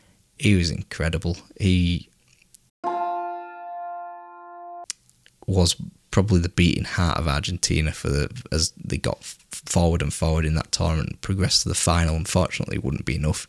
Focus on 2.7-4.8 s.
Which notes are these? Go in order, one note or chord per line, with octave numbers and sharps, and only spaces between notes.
F4 A5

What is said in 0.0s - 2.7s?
he was incredible. He